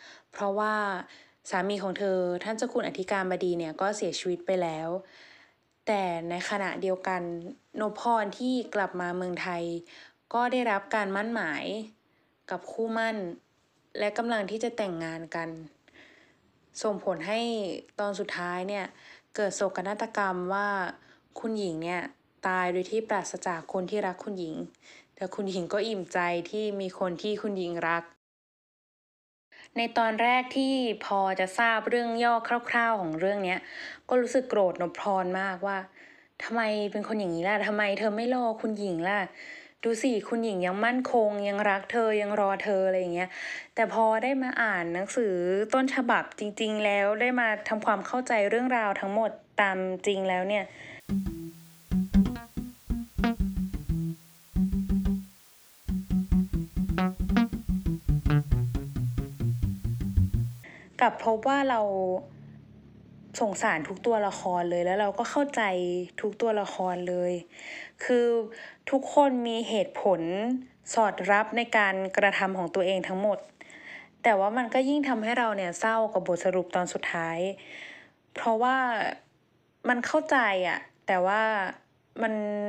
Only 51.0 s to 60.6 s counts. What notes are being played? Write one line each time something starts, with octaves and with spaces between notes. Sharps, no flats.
G3
E3
F#3
G3
B3
A#3
B3
A#3
G3
A#3
G3
F#3
D3
E3
F#3
G3
G3
G3
F#3
F#3
F#3
E3
F#3
E3
F#3
F#3
G3
A#3
A#3
F#3
E3
D3
C#3
D3
B2
C#3
B2
C#3
A#2
G2
A#2
G2
F#2
A#2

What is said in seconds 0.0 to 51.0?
เพราะว่าสามีของเธอท่านเจ้าคุณอธิการบดีเนี่ยก็เสียชีวิตไปแล้วแต่ในขณะเดียวกันนพพรที่กลับมาเมืองไทยก็ได้รับการมั่นหมายกับคู่มั่นและกำลังที่จะแต่งงานกันส่งผลให้ตอนสุดท้ายเนี่ยเกิดโศกนาฏกรรมว่าคุณหญิงเนี่ยตายโดยที่ปราศจากคนที่รักคุณหญิงแต่คุณหญิงก็อิ่มใจที่มีคนที่คุณหญิงรักในตอนแรกที่พอจะทราบเรื่องย่อคร่าว ๆของเรื่องเนี้ยก็รู้สึกโกรธนพพรมากว่าทำไมเป็นคนอย่างนี้ล่ะทำไมเธอไม่รอคุณหญิงล่ะดูสิคุณหญิงยังมั่นคง ยังรักเธอยังรอเธออะไรอย่างเงี้ยแต่พอได้มาอ่านหนังสือต้นฉบับจริง ๆ แล้วได้มาทำความเข้าใจเรื่องราวทั้งหมดตามจริงแล้วเนี่ย